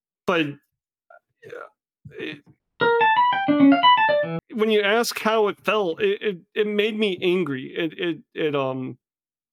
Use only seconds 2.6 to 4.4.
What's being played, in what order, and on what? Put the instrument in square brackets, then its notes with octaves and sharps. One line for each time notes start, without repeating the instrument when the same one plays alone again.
[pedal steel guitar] A#4
A5
B5
G5
D4
C#4
F5
B5
A5
D5
E3